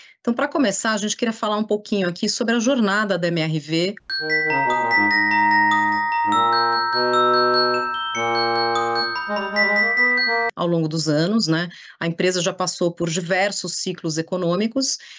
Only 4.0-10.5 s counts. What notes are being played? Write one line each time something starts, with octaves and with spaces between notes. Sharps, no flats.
G6
D#3
B6
D#3
C#3 A#5
B2
D#6
B2
A#2
G#2 B6
G#2 A#6
A#5
A#6
D#6
A#6
A#5
G#2
A#2 E6
G6
G6
B2 G6
E6
G6
G6
E7
G7
A#2 C#7
G6
G6
D#6
G6
B5
G#3
G3 B5
G#3 B6
G3
G#3
A#3 B6
B3 B6
G6
A#3